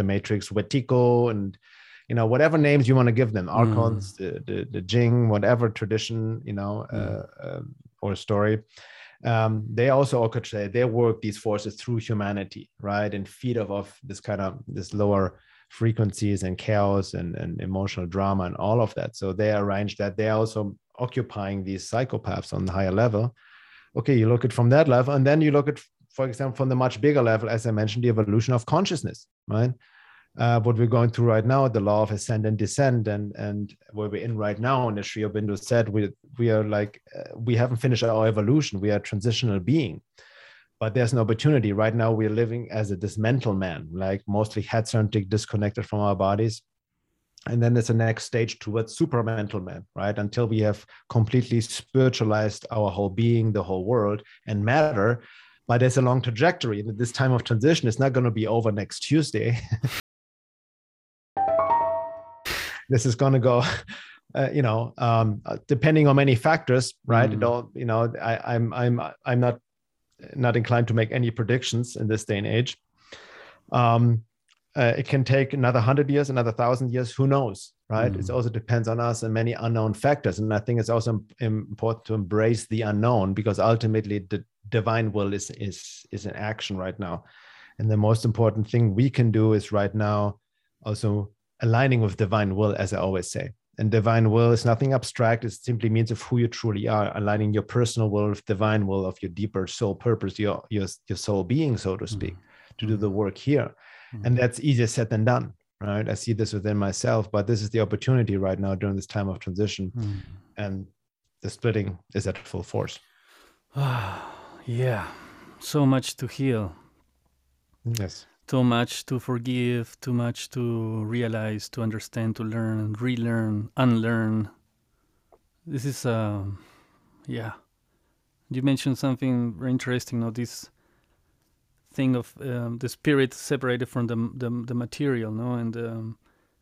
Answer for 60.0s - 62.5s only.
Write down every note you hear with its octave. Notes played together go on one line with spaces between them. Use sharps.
G5
E5
C#6
A#5
E5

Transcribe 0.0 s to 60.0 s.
matrix, Wetiko and you know, whatever names you want to give them, archons, mm. the, the, the Jing, whatever tradition, you know, mm. uh, uh, or story. Um, they also orchestrate, they work these forces through humanity, right? And feed off of this kind of this lower frequencies and chaos and, and emotional drama and all of that. So they arrange that they're also occupying these psychopaths on the higher level. Okay, you look at from that level, and then you look at, for example, from the much bigger level, as I mentioned, the evolution of consciousness, right? Uh, what we're going through right now, the law of ascend and descend, and and where we're in right now, and as Sri Aurobindo said, we we are like uh, we haven't finished our evolution. We are transitional being, but there's an opportunity. Right now we're living as a dismantled man like mostly head-centric disconnected from our bodies. And then there's a next stage towards supramental man right? Until we have completely spiritualized our whole being the whole world and matter but there's a long trajectory and this time of transition is not going to be over next tuesday